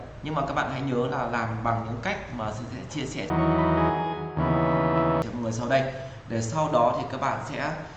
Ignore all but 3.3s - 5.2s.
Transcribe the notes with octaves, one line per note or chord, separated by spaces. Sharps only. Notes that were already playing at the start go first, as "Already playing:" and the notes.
Already playing: E2 D#3 F#3
C#5
B4
G#4
D#2 C#3 E3 B3
E4